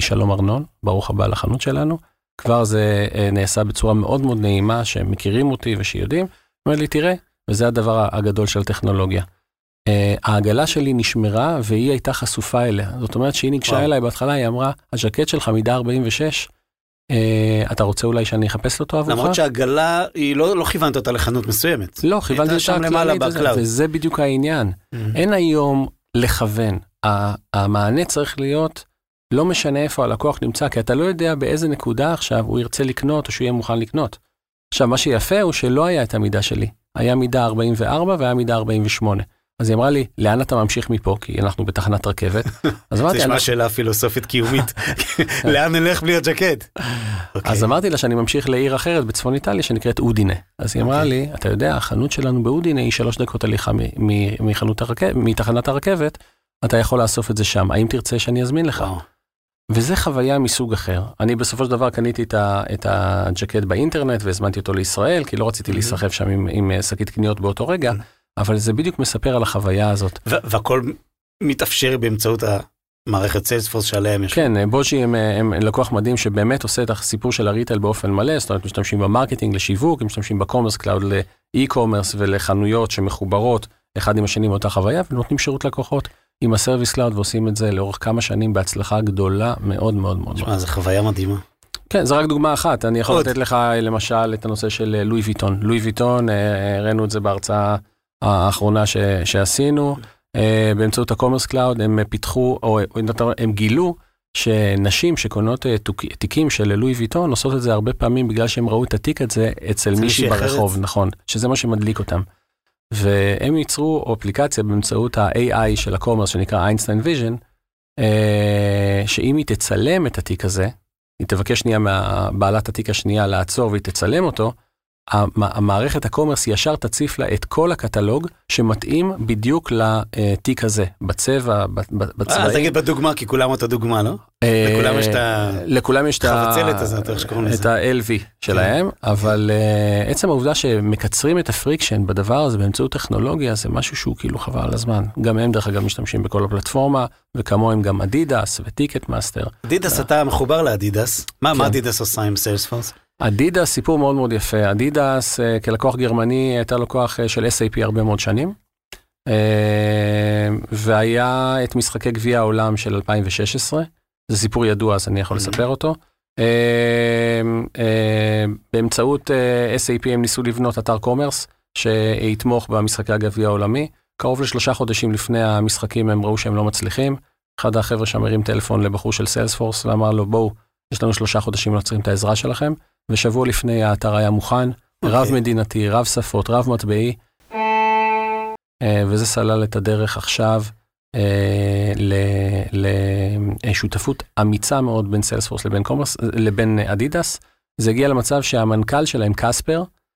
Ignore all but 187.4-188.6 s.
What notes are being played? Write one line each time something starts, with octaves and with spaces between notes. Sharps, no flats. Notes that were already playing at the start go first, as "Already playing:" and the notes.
A3